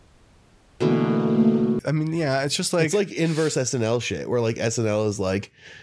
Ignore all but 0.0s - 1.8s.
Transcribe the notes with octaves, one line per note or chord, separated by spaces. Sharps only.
B2 D3 E3 A3 A#3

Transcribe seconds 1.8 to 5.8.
I mean, yeah. It's just like it's like inverse SNL shit where like SNL is like,